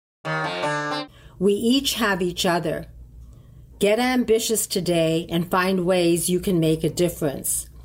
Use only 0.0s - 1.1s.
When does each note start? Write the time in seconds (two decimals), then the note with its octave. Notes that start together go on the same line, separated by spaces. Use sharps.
0.25 D#2 D#3
0.44 F2 F3
0.63 D3 D4
0.91 C4